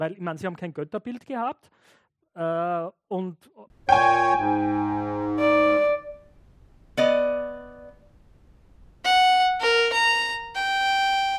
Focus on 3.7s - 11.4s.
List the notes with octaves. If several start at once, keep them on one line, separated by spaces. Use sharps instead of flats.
A#2 C#5 G5 G#5
G#2
D5
B3 D5 D#5
F#5
A#4
A#5
G5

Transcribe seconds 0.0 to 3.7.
weil, ich meine, sie haben kein Götterbild gehabt äh, und